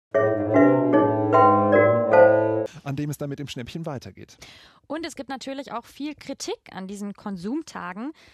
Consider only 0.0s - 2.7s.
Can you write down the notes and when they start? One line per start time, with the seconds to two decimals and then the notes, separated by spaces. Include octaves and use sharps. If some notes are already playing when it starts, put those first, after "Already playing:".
0.14 A2 G#4 C#5 E5
0.28 G#2
0.40 A2
0.53 C3 D4 F#4 B4 E5
0.73 B2
0.93 A2 D#4 G#4 C#5
1.33 G#2 B4 E5 G5 C6
1.72 A2 F#4 A#4 D5
1.85 A#2
1.98 A2
2.12 A4 C5 F5 A5